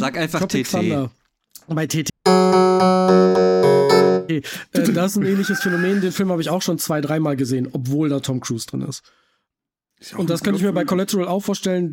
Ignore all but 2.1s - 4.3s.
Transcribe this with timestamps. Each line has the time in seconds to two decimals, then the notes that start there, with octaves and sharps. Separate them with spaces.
2.26 F#3 G#4
2.53 F#3
2.80 F#3
3.09 F#2
3.35 F#2
3.63 C#3
3.90 F#2 A4